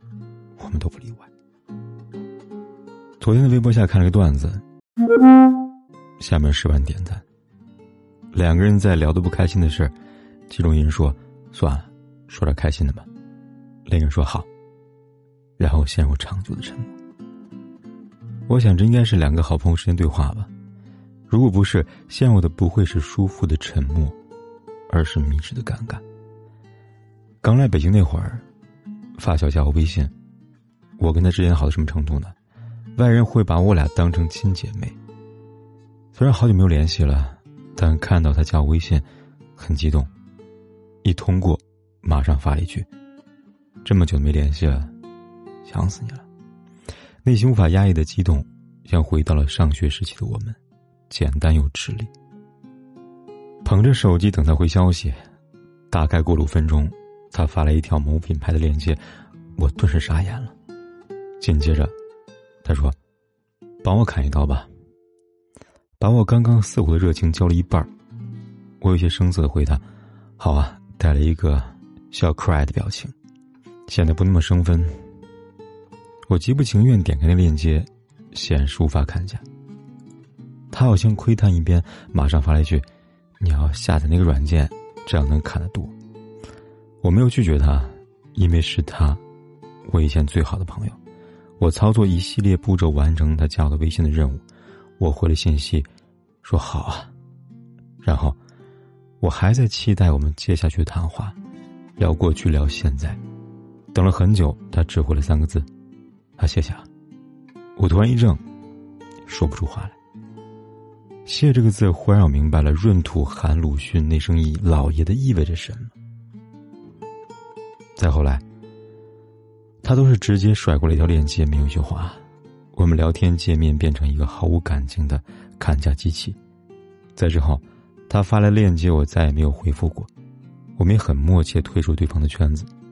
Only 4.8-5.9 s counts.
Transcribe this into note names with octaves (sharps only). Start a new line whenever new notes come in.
A#3
A#4
C4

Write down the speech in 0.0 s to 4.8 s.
我们都不例外。昨天的微博下看了个段子，